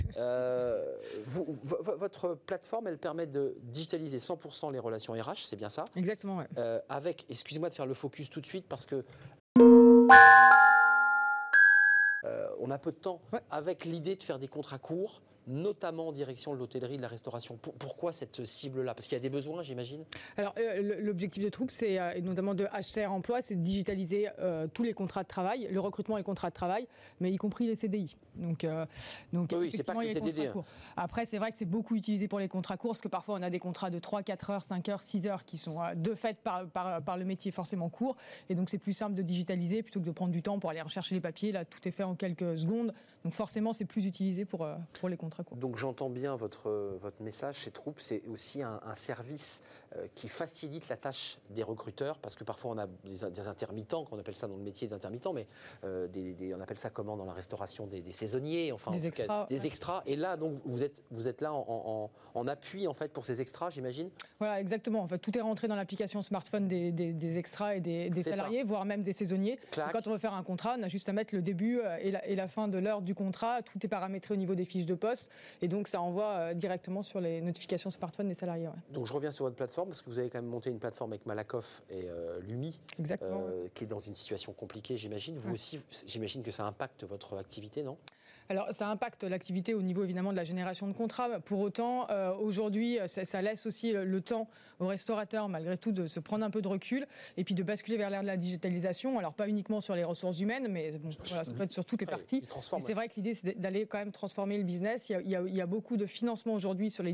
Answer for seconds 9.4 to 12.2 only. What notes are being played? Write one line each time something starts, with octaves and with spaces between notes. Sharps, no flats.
B3 A#4
G5 C6 F#6 G#6 A6
G#5 F6
G6 G#6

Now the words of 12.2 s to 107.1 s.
on a peu de temps, Ouais. avec l'idée de faire des contrats courts, notamment en direction de l'hôtellerie, de la restauration. Pour- pourquoi cette cible-là? Parce qu'il y a des besoins, j'imagine? Alors, euh, l'objectif de Troupe, c'est, euh, et notamment de HCR Emploi, c'est de digitaliser euh, tous les contrats de travail, le recrutement et le contrat de travail, mais y compris les CDI. Donc, euh, donc Oui, c'est pas que les CDD, contrats courts. Après, c'est vrai que c'est beaucoup utilisé pour les contrats courts, parce que parfois, on a des contrats de 3, 4 heures, 5 heures, 6 heures qui sont de fait par, par, par le métier forcément courts. Et donc, c'est plus simple de digitaliser plutôt que de prendre du temps pour aller rechercher les papiers. Là, tout est fait en quelques secondes. Donc, forcément, c'est plus utilisé pour, pour les contrats Donc j'entends bien votre, votre message chez Troupe, c'est aussi un, un service euh, qui facilite la tâche des recruteurs, parce que parfois on a des, des intermittents, qu'on appelle ça dans le métier des intermittents, mais euh, des- des- on appelle ça comment dans la restauration des, saisonniers, enfin en Des cas, extras, des ouais. extras. Et là, donc vous êtes, vous êtes là en, en- en appui en fait pour ces extras, j'imagine? Voilà, exactement. En fait, tout est rentré dans l'application smartphone des, extras et des, ça. salariés, voire même des saisonniers. Quand on veut faire un contrat, on a juste à mettre le début euh, et la, et la fin de l'heure du contrat. Tout est paramétré au niveau des fiches de poste. Et donc, ça envoie euh, directement sur les notifications smartphone des salariés. ouais. Donc je reviens sur votre plateforme, parce que vous avez quand même monté une plateforme avec Malakoff et euh, Lumi, Exactement. ouais. euh, qui est dans une situation compliquée, j'imagine. Vous Ouais. aussi, j'imagine que ça impacte votre activité, non? Alors, ça impacte l'activité au niveau évidemment de la génération de contrats. Pour autant, euh, aujourd'hui, euh, ça, ça laisse aussi le, le temps aux restaurateurs, malgré tout, de se prendre un peu de recul et puis de basculer vers l'ère de la digitalisation. Alors, pas uniquement sur les ressources humaines, mais bon, voilà, ça peut être sur toutes les parties. Et c'est vrai que l'idée, c'est d'aller quand même transformer le business. Il y a, il y a- il y a beaucoup de financement aujourd'hui sur les